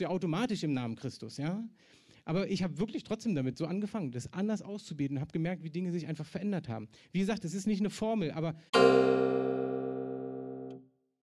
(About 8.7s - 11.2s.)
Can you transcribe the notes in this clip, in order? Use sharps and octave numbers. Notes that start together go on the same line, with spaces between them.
C2 A#3 A#5 C6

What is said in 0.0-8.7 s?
ja automatisch im Namen Christus, ja? Aber ich habe wirklich trotzdem damit so angefangen, das anders auszubeten und habe gemerkt, wie Dinge sich einfach verändert haben. Wie gesagt, es ist nicht eine Formel, aber